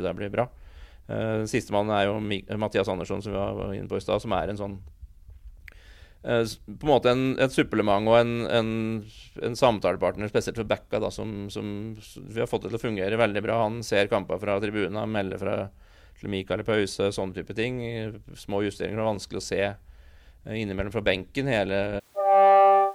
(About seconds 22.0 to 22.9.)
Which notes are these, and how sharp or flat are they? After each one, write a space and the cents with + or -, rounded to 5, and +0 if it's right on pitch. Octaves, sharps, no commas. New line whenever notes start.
G4 +0 D5 +0 G5 +0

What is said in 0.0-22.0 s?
jeg det blir bra. Uh, Sistemann er jo Mathias Andersson, som vi var inne på i stad, som er en sånn uh, På en måte en, et supplement og en, en, en, samtalepartner, spesielt for backa, da, som, som, vi har fått det til å fungere veldig bra. Han ser kamper fra tribunen, melder fra til Mikael i pause, sånne type ting. Små justeringer er vanskelig å se uh, innimellom fra benken, hele